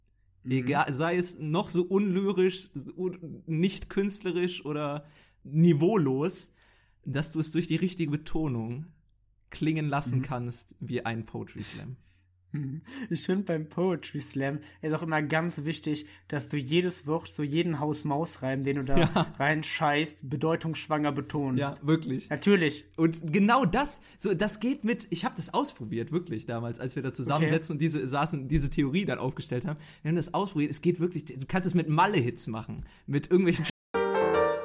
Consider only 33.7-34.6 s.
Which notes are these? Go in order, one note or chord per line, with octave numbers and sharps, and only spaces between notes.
G3 G4 A#4
A4 C5
E2
A#4 D5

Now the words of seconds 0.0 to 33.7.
egal, sei es noch so unlyrisch, un, nicht künstlerisch oder niveaulos, dass du es durch die richtige Betonung klingen lassen kannst wie ein Poetry Slam. Ich finde beim Poetry Slam ist auch immer ganz wichtig, dass du jedes Wort, so jeden Haus-Maus-Reim, den du da Ja. reinscheißt, bedeutungsschwanger betonst. Ja, wirklich. Natürlich. Und genau das, so das geht mit, ich habe das ausprobiert, wirklich damals, als wir da zusammensetzen und diese saßen, diese Theorie dann aufgestellt haben. Wir haben das ausprobiert, es geht wirklich, du kannst es mit Malle-Hits machen, mit irgendwelchen